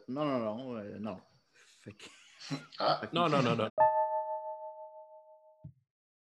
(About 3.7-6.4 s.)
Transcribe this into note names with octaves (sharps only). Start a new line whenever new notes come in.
D#5 A5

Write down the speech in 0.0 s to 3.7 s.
non, non, non, euh, non. Fait que- Ah, Non, non, non, non,